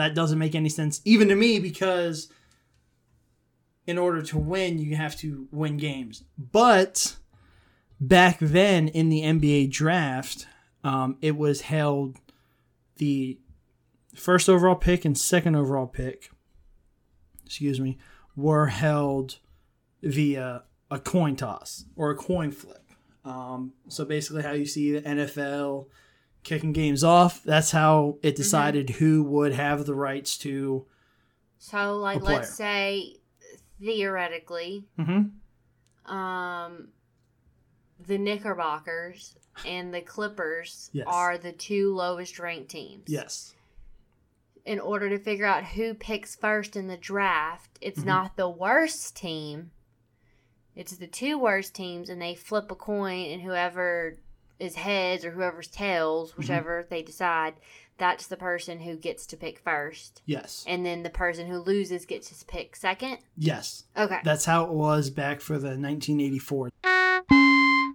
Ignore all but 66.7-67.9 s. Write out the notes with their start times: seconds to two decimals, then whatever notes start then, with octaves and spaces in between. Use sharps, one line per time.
66.85 F#4
67.31 C#4 C6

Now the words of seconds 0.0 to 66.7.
that doesn't make any sense even to me because in order to win, you have to win games. But back then in the NBA draft, um, it was held the first overall pick and second overall pick. Excuse me, were held via a coin toss or a coin flip. Um, so basically, how you see the NFL kicking games off, that's how it decided who would have the rights to. So, like, let's say theoretically, Mhm. um, the Knickerbockers and the Clippers Yes. are the two lowest ranked teams. Yes. In order to figure out who picks first in the draft, it's Mm-hmm. not the worst team. It's the two worst teams, and they flip a coin, and whoever is heads or whoever's tails, Mm-hmm. whichever they decide, that's the person who gets to pick first. Yes. And then the person who loses gets to pick second. Yes. Okay. That's how it was back for the 1984